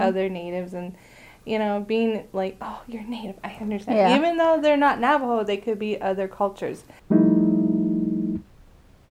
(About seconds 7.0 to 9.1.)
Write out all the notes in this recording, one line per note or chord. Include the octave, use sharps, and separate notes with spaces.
F3 G3 A3 D#4 E4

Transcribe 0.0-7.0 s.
to other natives and, you know, being like, oh, you're native. I understand. Yeah. Even though they're not Navajo, they could be other cultures.